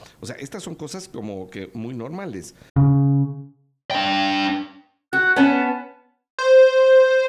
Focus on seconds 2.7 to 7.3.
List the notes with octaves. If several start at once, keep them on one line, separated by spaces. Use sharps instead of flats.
C#3
D4 G5
F#4 F#6
B3 C#4 A5
C5